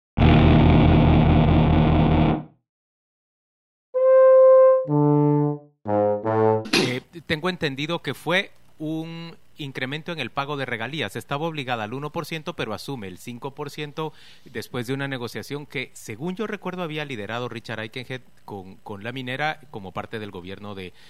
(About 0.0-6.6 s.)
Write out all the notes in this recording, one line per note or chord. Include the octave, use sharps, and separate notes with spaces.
E1 D#2
C5
D3
G#2
A2